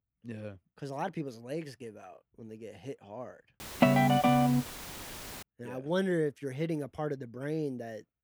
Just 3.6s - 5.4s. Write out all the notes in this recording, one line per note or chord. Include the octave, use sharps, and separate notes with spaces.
C#3 G3 B3 C#5 E5
E5 G5
D5 F#5
C#3 G3 B3 D5 F#5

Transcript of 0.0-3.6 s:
yeah, Because a lot of people's legs give out when they get hit hard.